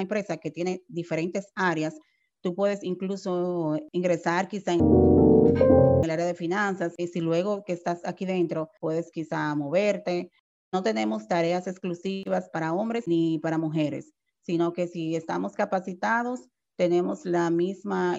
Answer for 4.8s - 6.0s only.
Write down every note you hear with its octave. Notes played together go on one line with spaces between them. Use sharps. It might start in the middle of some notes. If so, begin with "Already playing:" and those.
Already playing: F1 F2 D#3 A#3 A#4
F1 F#4
F2 D#3 A#3 A4
F#1 A#4
C5
F2 C3
C#5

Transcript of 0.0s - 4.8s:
empresa que tiene diferentes áreas, tú puedes incluso ingresar quizá en